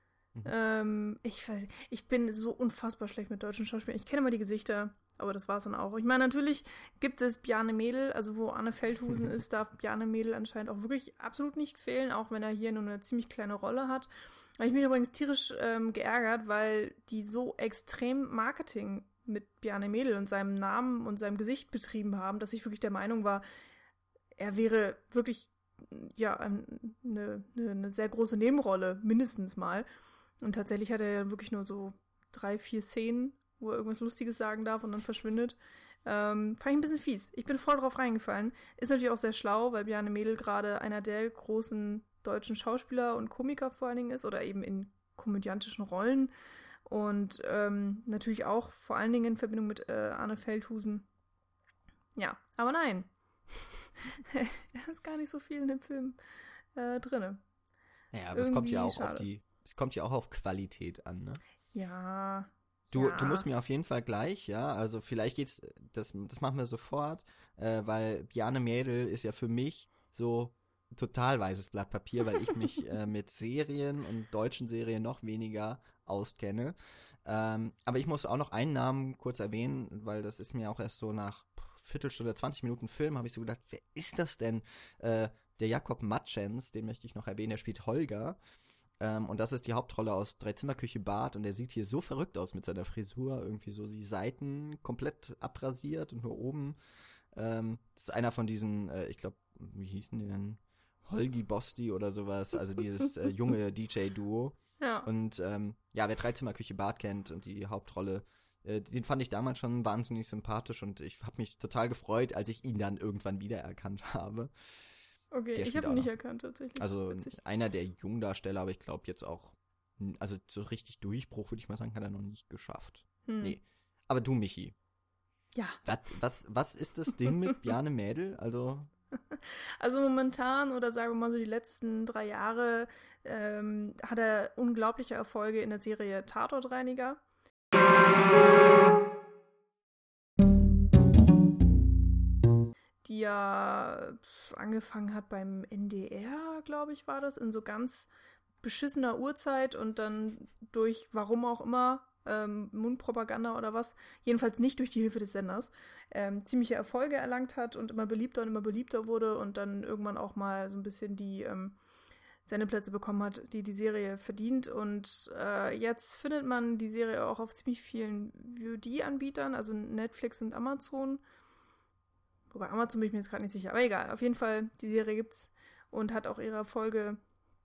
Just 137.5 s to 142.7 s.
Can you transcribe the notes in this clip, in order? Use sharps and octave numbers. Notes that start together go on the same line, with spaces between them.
F#3 G3 C5
G#4 C#5
D1 G3
C2 F#2 C3 F#3
D#2 G#2 G3 A3
E3 F#3 D4
A#1 F2
A#2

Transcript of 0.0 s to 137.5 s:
Mhm. Ähm, ich weiß, ich bin so unfassbar schlecht mit deutschen Schauspielern. Ich kenne immer die Gesichter, aber das war's dann auch. Ich meine, natürlich gibt es Bjarne Mädel, also wo Anne Feldhusen ist, darf Bjarne Mädel anscheinend auch wirklich absolut nicht fehlen, auch wenn er hier nur eine ziemlich kleine Rolle hat. Aber ich bin übrigens tierisch ähm, geärgert, weil die so extrem Marketing mit Bjarne Mädel und seinem Namen und seinem Gesicht betrieben haben, dass ich wirklich der Meinung war, er wäre wirklich ja eine, eine sehr große Nebenrolle mindestens mal. Und tatsächlich hat er ja wirklich nur so drei, vier Szenen, wo er irgendwas Lustiges sagen darf und dann verschwindet. Ähm, fand ich ein bisschen fies. Ich bin voll drauf reingefallen. Ist natürlich auch sehr schlau, weil Bjarne Mädel gerade einer der großen deutschen Schauspieler und Komiker vor allen Dingen ist oder eben in komödiantischen Rollen. Und ähm, natürlich auch vor allen Dingen in Verbindung mit äh, Arne Feldhusen. Ja, aber nein. er ist gar nicht so viel in dem Film äh, drinne. Naja, aber Irgendwie es kommt ja auch schade. auf die es kommt ja auch auf Qualität an, ne? Ja. Du, ja. du musst mir auf jeden Fall gleich, ja, also vielleicht geht's, das, das machen wir sofort, äh, weil Bjarne Mädel ist ja für mich so total weißes Blatt Papier, weil ich mich äh, mit Serien und deutschen Serien noch weniger auskenne. Ähm, aber ich muss auch noch einen Namen kurz erwähnen, weil das ist mir auch erst so nach Viertelstunde, 20 Minuten Film, habe ich so gedacht, wer ist das denn? Äh, der Jakob Matschens, den möchte ich noch erwähnen, der spielt Holger. Ähm, und das ist die Hauptrolle aus Dreizimmerküche Bad und der sieht hier so verrückt aus mit seiner Frisur, irgendwie so die Seiten komplett abrasiert und nur oben. Ähm, das ist einer von diesen, äh, ich glaube, wie hießen die denn? Holgi Bosti oder sowas, also dieses äh, junge DJ-Duo. Ja. Und ähm, ja, wer Dreizimmerküche Bad kennt und die Hauptrolle, äh, den fand ich damals schon wahnsinnig sympathisch und ich habe mich total gefreut, als ich ihn dann irgendwann wiedererkannt habe. Okay, der ich habe ihn nicht erkannt tatsächlich. Also Witzig. einer der Jungdarsteller, aber ich glaube jetzt auch, also so richtig Durchbruch, würde ich mal sagen, hat er noch nicht geschafft. Hm. Nee. Aber du, Michi. Ja. Was, was, was ist das Ding mit Bjarne Mädel? Also. Also momentan oder sagen wir mal so die letzten drei Jahre ähm, hat er unglaubliche Erfolge in der Serie Tatortreiniger,